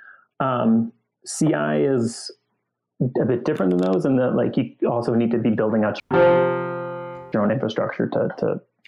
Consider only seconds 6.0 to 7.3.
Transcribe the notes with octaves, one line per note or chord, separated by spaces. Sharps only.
C3 F3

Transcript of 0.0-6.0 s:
Um, CI is a bit different than those, and that like you also need to be building out